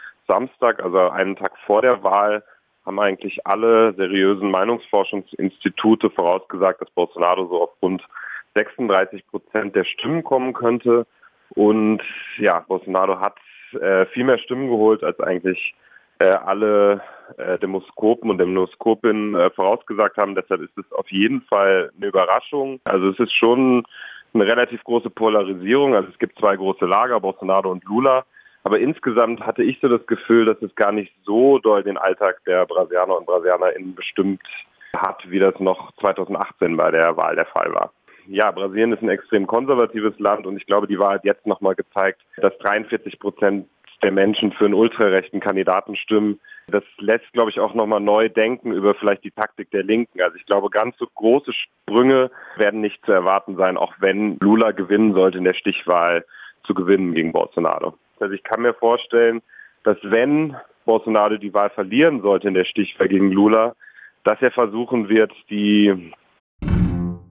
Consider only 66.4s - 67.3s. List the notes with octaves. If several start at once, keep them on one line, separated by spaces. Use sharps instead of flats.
D3
F2
F3
G#2
F2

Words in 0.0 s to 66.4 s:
Samstag, also einen Tag vor der Wahl, haben eigentlich alle seriösen Meinungsforschungsinstitute vorausgesagt, dass Bolsonaro so auf rund 36 Prozent der Stimmen kommen könnte. Und ja, Bolsonaro hat äh, viel mehr Stimmen geholt, als eigentlich äh, alle äh, Demoskopen und Demoskopinnen äh, vorausgesagt haben. Deshalb ist es auf jeden Fall eine Überraschung. Also es ist schon eine relativ große Polarisierung. Also es gibt zwei große Lager, Bolsonaro und Lula. Aber insgesamt hatte ich so das Gefühl, dass es gar nicht so doll den Alltag der Brasilianer und BrasilianerInnen bestimmt hat, wie das noch 2018 bei der Wahl der Fall war. Ja, Brasilien ist ein extrem konservatives Land und ich glaube, die Wahl hat jetzt nochmal gezeigt, dass 43 Prozent der Menschen für einen ultrarechten Kandidaten stimmen. Das lässt, glaube ich, auch nochmal neu denken über vielleicht die Taktik der Linken. Also ich glaube, ganz so große Sprünge werden nicht zu erwarten sein, auch wenn Lula gewinnen sollte in der Stichwahl zu gewinnen gegen Bolsonaro. Also ich kann mir vorstellen, dass wenn Bolsonaro die Wahl verlieren sollte in der Stichwahl gegen Lula, dass er versuchen wird, die